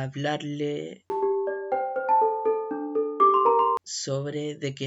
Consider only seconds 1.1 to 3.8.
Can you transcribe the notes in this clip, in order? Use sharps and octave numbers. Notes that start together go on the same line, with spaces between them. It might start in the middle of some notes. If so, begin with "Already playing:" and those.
Already playing: G4 A5
G4
D5
C5 G5
C5
A5
A4
A4
D4
A4
G4 D6
C6
A#4 A#5
C6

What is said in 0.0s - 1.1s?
hablarle